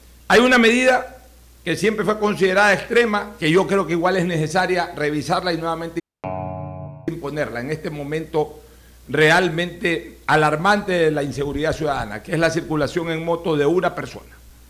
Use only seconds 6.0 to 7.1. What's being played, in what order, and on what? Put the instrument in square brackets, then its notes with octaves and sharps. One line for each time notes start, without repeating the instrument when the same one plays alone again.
[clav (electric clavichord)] F#2 [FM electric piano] A#2 D3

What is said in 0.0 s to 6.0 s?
Hay una medida que siempre fue considerada extrema, que yo creo que igual es necesaria revisarla y nuevamente